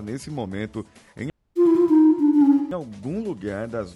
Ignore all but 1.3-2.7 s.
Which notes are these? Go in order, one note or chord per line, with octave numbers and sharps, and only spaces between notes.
F4
E4
F4
D#4
D4
D4
C#4